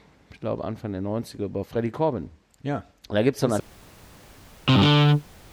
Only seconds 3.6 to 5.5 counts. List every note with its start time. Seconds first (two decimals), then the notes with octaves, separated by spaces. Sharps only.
4.69 C3
4.75 G2
4.82 D3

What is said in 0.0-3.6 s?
ich glaube, Anfang der 90er, über Freddy Corbin. Ja. Da gibt es so einen.